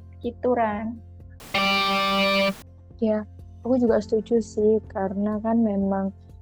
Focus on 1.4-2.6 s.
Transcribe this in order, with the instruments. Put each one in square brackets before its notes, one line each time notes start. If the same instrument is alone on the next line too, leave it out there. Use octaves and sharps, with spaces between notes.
[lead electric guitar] G3 D5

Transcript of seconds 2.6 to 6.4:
Ya, aku juga setuju sih, karena kan memang